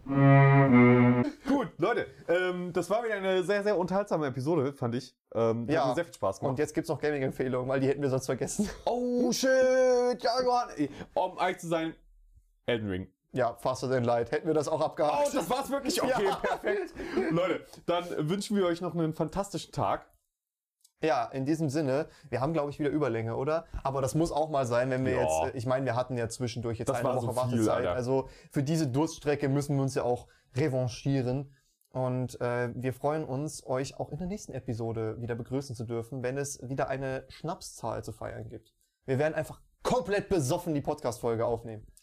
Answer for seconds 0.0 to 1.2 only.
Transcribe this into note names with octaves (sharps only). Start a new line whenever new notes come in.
C#3
B2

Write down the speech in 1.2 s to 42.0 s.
Gut, Leute, ähm, das war wieder eine sehr, sehr unterhaltsame Episode, fand ich. Ähm, Ja. hat mir sehr viel Spaß gemacht. Und jetzt gibt's noch Gaming-Empfehlungen, weil die hätten wir sonst vergessen. oh, shit, ja, Johann. Um ehrlich zu sein, Elden Ring. Ja, faster than light. Hätten wir das auch abgehakt. Oh, das war's wirklich? Okay, Ja. perfekt. Leute, dann wünschen wir euch noch einen fantastischen Tag. Ja, in diesem Sinne, wir haben, glaube ich, wieder Überlänge, oder? Aber das muss auch mal sein, wenn wir Ja. jetzt, äh, ich meine, wir hatten ja zwischendurch jetzt Das eine Woche so viel, Wartezeit. Alter. Also für diese Durststrecke müssen wir uns ja auch revanchieren. Und äh, wir freuen uns, euch auch in der nächsten Episode wieder begrüßen zu dürfen, wenn es wieder eine Schnapszahl zu feiern gibt. Wir werden einfach komplett besoffen die Podcast-Folge aufnehmen.